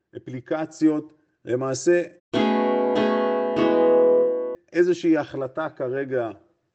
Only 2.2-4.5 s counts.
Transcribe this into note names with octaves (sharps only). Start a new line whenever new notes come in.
B2 A3 C#4 G#4
B2 A3 C#4 G#4
E3 G#3 B3 F#4